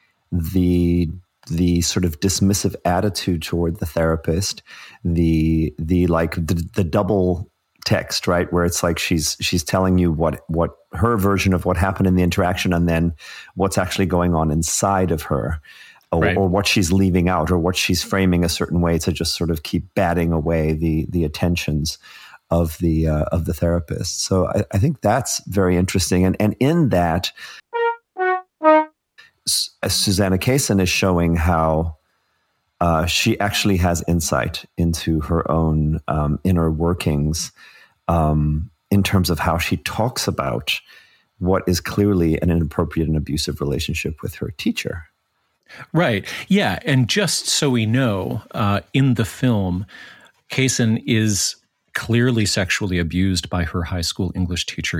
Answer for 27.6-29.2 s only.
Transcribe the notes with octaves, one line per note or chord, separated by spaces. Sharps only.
A#4
F#4
D#4